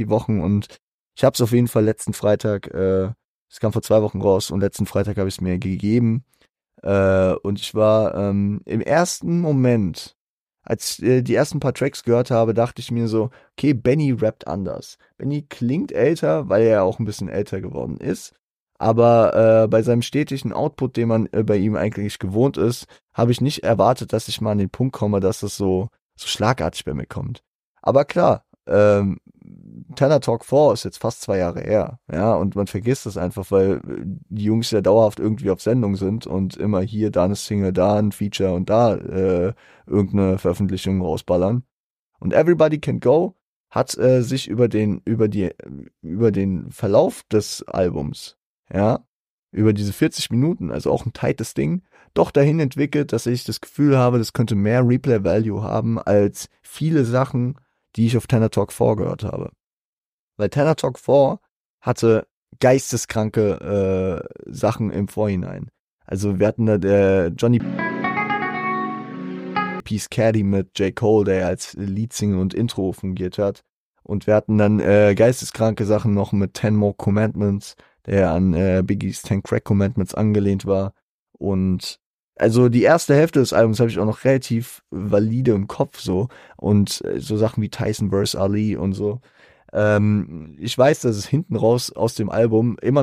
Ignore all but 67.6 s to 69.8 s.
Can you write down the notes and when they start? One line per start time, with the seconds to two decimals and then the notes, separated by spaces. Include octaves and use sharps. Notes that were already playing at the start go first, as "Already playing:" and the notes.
Already playing: C3 D#3 F#3 A3 C#4
67.79 E4
68.04 C3 D#3 A3 F#4
68.17 G#4
68.30 G#4
68.42 F#4
68.54 F#4
69.05 D#3 F#3 C4
69.56 G#4